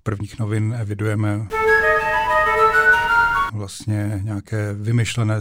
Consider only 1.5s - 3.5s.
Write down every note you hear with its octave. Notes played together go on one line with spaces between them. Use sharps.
A4
G#6
D#5
A5
B5
D#5
A4
E6
F#6
A#5
F6
C#6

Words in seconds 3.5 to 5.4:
vlastně nějaké vymyšlené